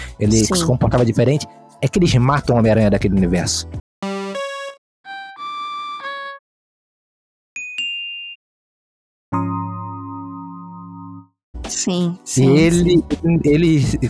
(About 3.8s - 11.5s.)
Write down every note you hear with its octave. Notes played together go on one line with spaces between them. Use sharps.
G3
C#5
G5
D6
C#5
D#7
F7
G#2 F3 C#4 A#5 C6 D#6